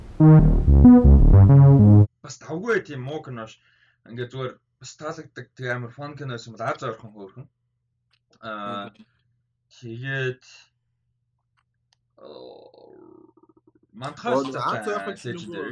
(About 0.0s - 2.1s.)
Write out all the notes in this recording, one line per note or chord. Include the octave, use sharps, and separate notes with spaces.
D#3
D#1
C#2
B3
C#2
D1
G2
C#3
G#2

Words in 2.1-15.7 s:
бас тавгүй тийм муу кинош ингээд зүгээр бас таалагддаг тэг амар фон кино байсан бол аз ойрхон хөөрхөн аа тэгээд мантхаас аз ойрхон